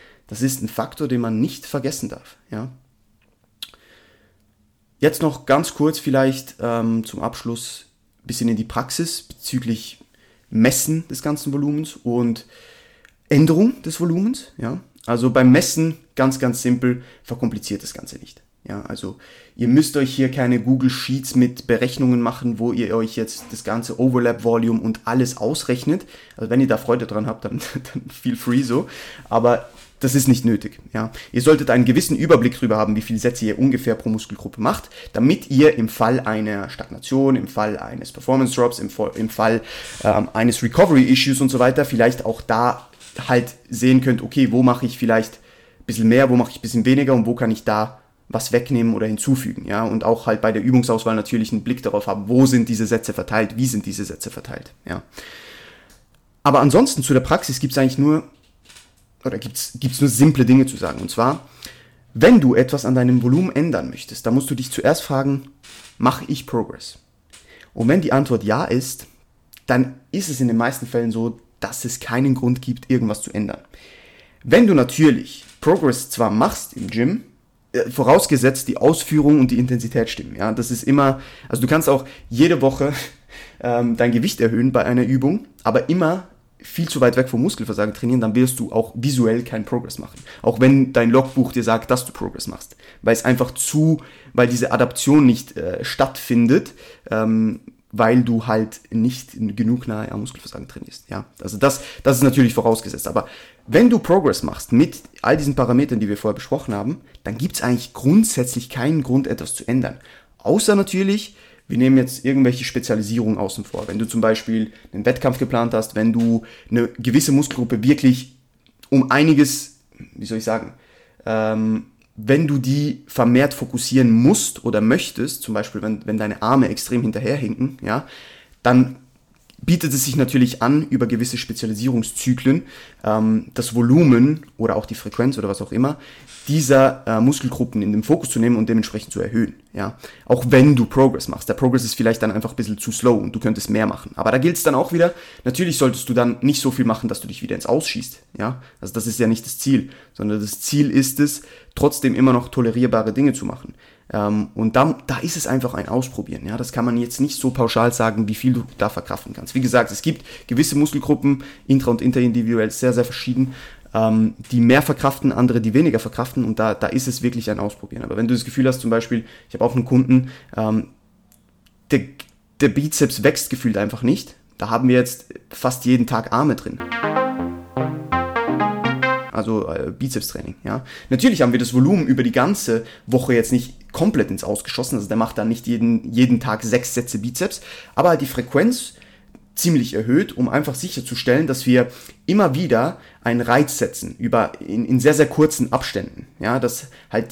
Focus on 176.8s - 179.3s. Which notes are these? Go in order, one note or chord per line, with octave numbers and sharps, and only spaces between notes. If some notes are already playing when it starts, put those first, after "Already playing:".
Already playing: F2 A#3
A#3
D#3 G#3
C4
F2
C3 D#3
F2 C4
A#3
C3 D#3
G#3 G#4
C3 A#3 A#4
C4 C5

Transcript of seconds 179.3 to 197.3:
also äh, Bizepstraining. Ja. Natürlich haben wir das Volumen über die ganze Woche jetzt nicht komplett ins Ausgeschossen, also der macht dann nicht jeden, jeden Tag sechs Sätze Bizeps, aber die Frequenz ziemlich erhöht, um einfach sicherzustellen, dass wir immer wieder einen Reiz setzen über in, in sehr sehr kurzen Abständen, ja, dass halt